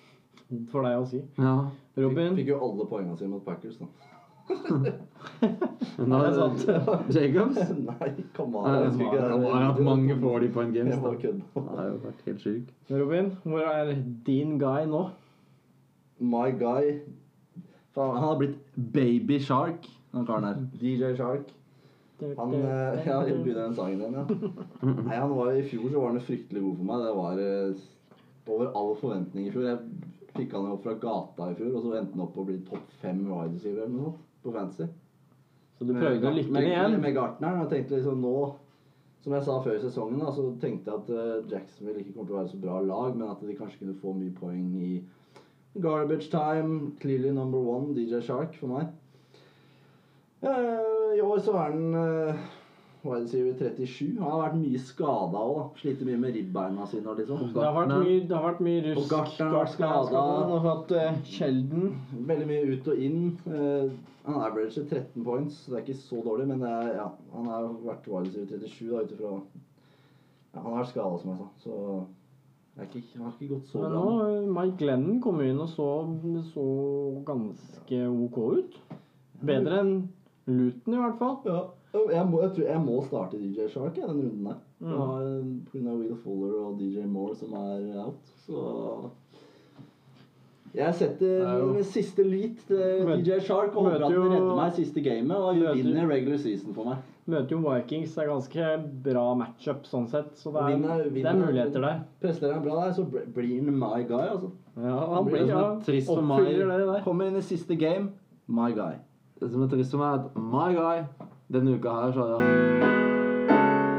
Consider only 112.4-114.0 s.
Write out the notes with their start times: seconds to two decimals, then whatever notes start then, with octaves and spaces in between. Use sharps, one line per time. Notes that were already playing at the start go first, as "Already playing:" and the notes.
Already playing: A2 E3 B3 F#4 B4
112.81 G#3 B3 F#4 B4
113.48 C#3 G#3 C#4 F#4 A4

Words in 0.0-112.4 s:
For deg å si. Ja. Robin? Fikk, fikk jo alle poengene sine mot Packers, da. Nei, Det er sant. Jacobs? Nei, Kamara. jeg husker ikke det. hatt mange 40 point games. Jeg Da. Det har jo vært helt syk. Robin, hvor er din guy nå? My guy han har blitt Baby Shark, han karen her. DJ Shark. Han eh, Ja, jeg begynner den sangen igjen, ja. Nei, han var I fjor så var han fryktelig god for meg. Det var eh, over all forventning i fjor. Jeg fikk han jo opp fra gata i fjor, og så endte han opp på å bli topp fem wide receiver eller noe sånt på fantasy. Så du prøvde å lykke med, igjen? Med, med Gartner. Og jeg tenkte liksom nå Som jeg sa før i sesongen, da, så tenkte jeg at eh, Jacksonville ikke kommer til å være så bra lag, men at de kanskje kunne få mye poeng i garbage time. Clearly number one, DJ Shark for meg. Eh, I år så er han det sier vi, 37. Han har vært mye skada òg. Sliter mye med ribbeina sine liksom. Det har vært mye, det har vært mye rusk. Og Gartner har vært skadet. Han har hatt uh, Sheldon. Veldig mye ut og inn. Han han averager 13 points, så det er ikke så dårlig, men det er, ja, han har vært receiver 37 da, ut ifra ja, Han har vært skada, som jeg sa, så er ikke, har ikke gått så Men bra. nå, eh, Mike Glennon kom inn og så, så ganske OK ut. Bedre enn Luton, i hvert fall. Ja, jeg må, jeg tror jeg må starte DJ Shark i den runden her. Mm. Mm. Pga. Will Fuller og DJ Moore som er out. Så jeg setter er siste lit til DJ Shark og håper at han redder meg siste gamet og vinner regular season for meg. Møter jo Vikings. Det er ganske bra matchup sånn sett. Så det er, Vinner- det er muligheter der. Presterer han bra der, så blir han my guy, altså. Ja, han blir ja, trist for meg- det der. Kommer inn i siste game, my guy. Det som er trist for meg, er at my guy Denne uka her så hadde